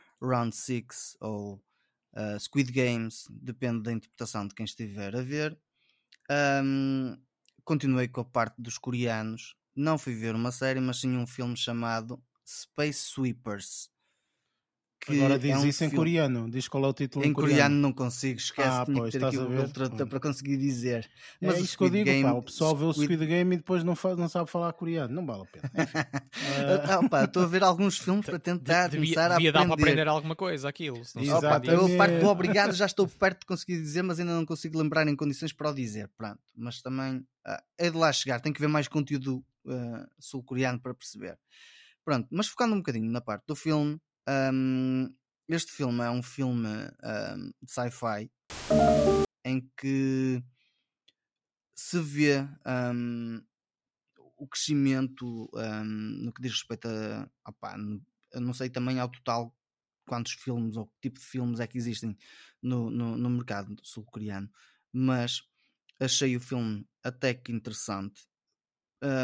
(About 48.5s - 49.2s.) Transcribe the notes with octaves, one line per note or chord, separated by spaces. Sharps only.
D#2 D3 A3 D#5
F5
D#5
D5
G4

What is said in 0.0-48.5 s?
Round 6 ou uh, Squid Games, depende da interpretação de quem estiver a ver. Um, continuei com a parte dos coreanos. Não fui ver uma série, mas sim um filme chamado Space Sweepers. Agora diz é um isso filme... em coreano, diz qual é o título em, em coreano. coreano. não consigo, esquece, ah, tinha pois, que ter aqui o Tradutor para conseguir dizer. É Mas é isso que eu digo, Game, pá, o pessoal vê o Squid Game e depois não, faz, não sabe falar coreano, não vale a pena. uh... ah, estou a ver alguns filmes para tentar devia, começar a devia aprender. dar para aprender alguma coisa, aquilo. Opa, eu parte do obrigado já estou perto de conseguir dizer, mas ainda não consigo lembrar em condições para o dizer, pronto. Mas também uh, é de lá chegar, tem que ver mais conteúdo uh, sul-coreano para perceber. Pronto, mas focando um bocadinho na parte do filme, um, este filme é um filme um, de sci-fi